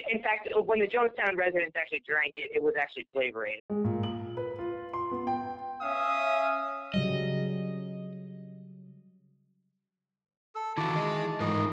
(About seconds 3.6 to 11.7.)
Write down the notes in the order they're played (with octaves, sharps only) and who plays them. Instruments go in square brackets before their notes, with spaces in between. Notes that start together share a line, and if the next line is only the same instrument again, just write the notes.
[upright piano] G#3
A#2
F#7
B4
F4
C6
B3
G5
[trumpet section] C#4 E5 F5 D#6
[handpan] C#3 F#3 G3 [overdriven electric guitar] D#5
[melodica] A4 E6
[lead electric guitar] D#3 E3 [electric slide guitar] E4 F#4 [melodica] A5 D6
[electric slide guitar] G#4 D#5
[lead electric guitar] G#2 E3 [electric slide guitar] D#4 F4 A#4 [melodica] D#5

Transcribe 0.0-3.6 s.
In fact, when the Jonestown residents actually drank it, it was actually Flavor Aid.